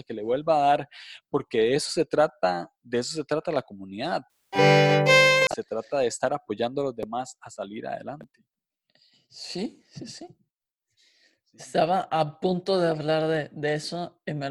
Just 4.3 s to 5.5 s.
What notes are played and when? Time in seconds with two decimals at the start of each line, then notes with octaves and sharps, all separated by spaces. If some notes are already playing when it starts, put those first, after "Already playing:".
4.55 D3 G3 B4
5.07 C5